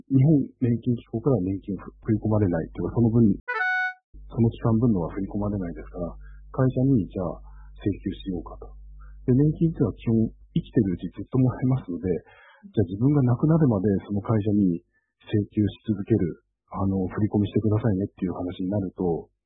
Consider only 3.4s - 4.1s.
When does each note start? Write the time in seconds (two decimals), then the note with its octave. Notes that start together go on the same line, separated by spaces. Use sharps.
3.49 B4
3.54 A4
3.60 F#5